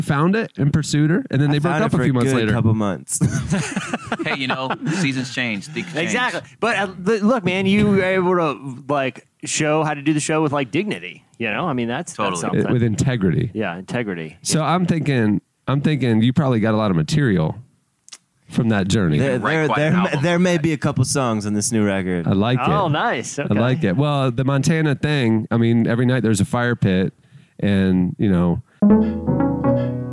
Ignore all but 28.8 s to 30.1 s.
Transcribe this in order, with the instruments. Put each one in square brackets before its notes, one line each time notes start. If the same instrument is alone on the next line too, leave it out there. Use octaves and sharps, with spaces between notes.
[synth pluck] G#3
[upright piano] E2 [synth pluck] A3
[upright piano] C3 D#3 F#3 B3
[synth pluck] C#4
[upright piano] B2 [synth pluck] C#4